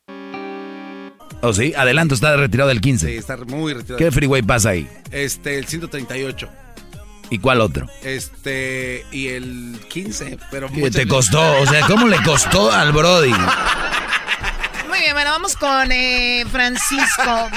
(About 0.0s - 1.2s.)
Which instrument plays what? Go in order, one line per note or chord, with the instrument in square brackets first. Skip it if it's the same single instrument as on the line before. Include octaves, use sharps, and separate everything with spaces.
[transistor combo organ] G3 C#4
[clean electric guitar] D#4 G4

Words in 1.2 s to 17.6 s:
¿Oh, sí? Adelanto está retirado del 15. Sí, está muy retirado. ¿Qué freeway pasa ahí? Este, el 138. ¿Y cuál otro? Este, y el 15, pero ¿Qué te costó? O sea, ¿cómo le costó al Brody? Muy bien, bueno, vamos con eh, Francisco.